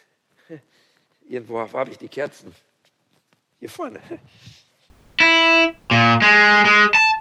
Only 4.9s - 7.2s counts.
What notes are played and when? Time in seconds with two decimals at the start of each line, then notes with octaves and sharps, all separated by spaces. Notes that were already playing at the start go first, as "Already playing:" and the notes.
5.20 E4
5.91 A#2
6.22 G#3
6.65 G#3
6.95 A5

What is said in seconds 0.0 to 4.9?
Irgendwo habe ich die Kerzen. Hier vorne.